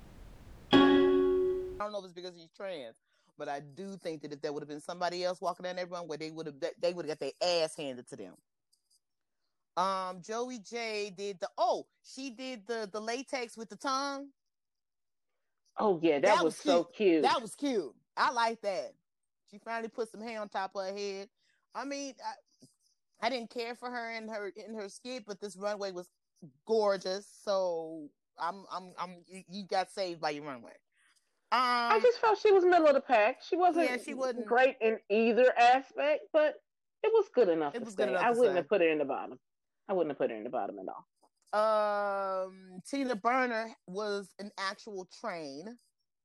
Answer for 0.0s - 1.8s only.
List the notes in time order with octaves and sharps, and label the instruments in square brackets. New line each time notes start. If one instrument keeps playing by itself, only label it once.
[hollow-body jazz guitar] C#4 F#4 G#5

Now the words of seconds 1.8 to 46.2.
I don't know if it's because he's trans, but I do think that if there would have been somebody else walking down that runway, they would have they would have got their ass handed to them. Um, Joey Jay did the oh, she did the the latex with the tongue. Oh yeah, that, That was, was so cute. That was cute. I like that. She finally put some hair on top of her head. I mean, I, I didn't care for her in her in her skit, but this runway was gorgeous. So I'm I'm I'm you got saved by your runway. Um, I just felt she was middle of the pack. She wasn't yeah, she wasn't great in either aspect, but it was good enough. It was stay. good enough. I wouldn't say. have put her in the bottom. I wouldn't have put her in the bottom at all. Um, Tina Burner was an actual train.